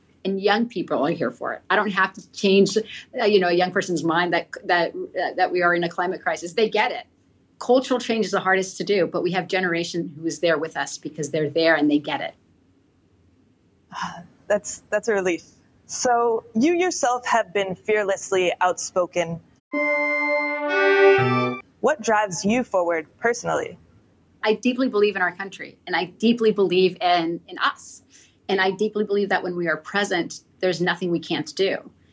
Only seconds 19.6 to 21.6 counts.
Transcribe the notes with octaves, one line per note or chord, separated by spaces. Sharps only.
D4 C6
F#4 G4
B2 A4 D6